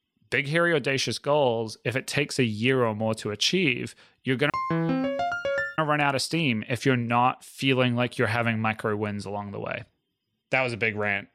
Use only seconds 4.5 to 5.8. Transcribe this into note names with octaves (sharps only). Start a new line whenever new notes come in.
C6
E3
C4
C#5
F5
F6
C#5
A6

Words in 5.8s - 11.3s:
to run out of steam if you're not feeling like you're having micro wins along the way. That was a big rant.